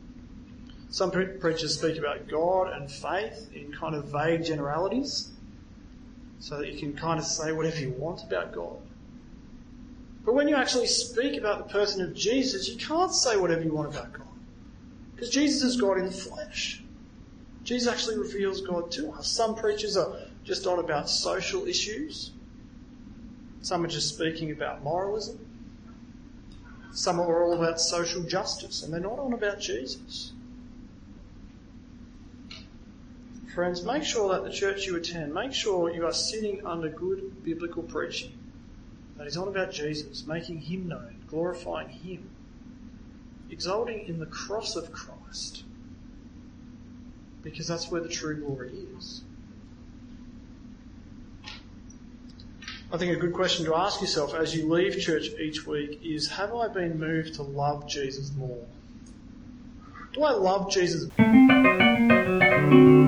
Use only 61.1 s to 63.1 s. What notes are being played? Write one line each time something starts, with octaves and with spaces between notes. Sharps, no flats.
A3
C4
C4 D5 F#5
F#3 C5 D#5
A#3 D5 F#5
A#3
F#3 C5 D#5
F#3
F#3 D5 F#5
C5 D#5
D3
C4 F#4
D3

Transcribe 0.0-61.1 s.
Some preachers speak about God and faith in kind of vague generalities so that you can kind of say whatever you want about God. But when you actually speak about the person of Jesus, you can't say whatever you want about God. Because Jesus is God in the flesh. Jesus actually reveals God to us. Some preachers are just on about social issues. Some are just speaking about moralism. Some are all about social justice, and they're not on about Jesus. Friends, make sure that the church you attend, make sure you are sitting under good biblical preaching that is on about Jesus, making him known, glorifying him, exulting in the cross of Christ, because that's where the true glory is. I think a good question to ask yourself as you leave church each week is Have I been moved to love Jesus more? Do I love Jesus